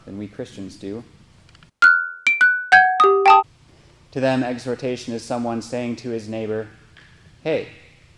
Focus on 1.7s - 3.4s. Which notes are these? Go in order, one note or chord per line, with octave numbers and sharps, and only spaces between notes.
F6 F#6
D7
F#6
F#5 G6 G#6
G4 D#6
G5 A5 D#6